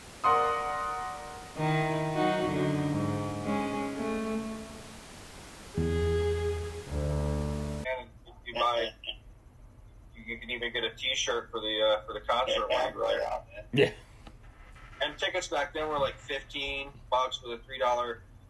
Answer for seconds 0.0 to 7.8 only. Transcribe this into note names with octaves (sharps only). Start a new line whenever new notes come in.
A#4 D5 F#5 C6 D#6
D#3 D#4 E4
F#3 D#4 F#4
F#2 D3 D#4
G#2
G#3 C#4
A3
E2 G#4
D2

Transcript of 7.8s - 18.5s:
man. And you buy. You, you can even get a T-shirt for the uh, for the concert. Yeah, when you were there. right on, man. Yeah. And tickets back then were like fifteen bucks with a three dollar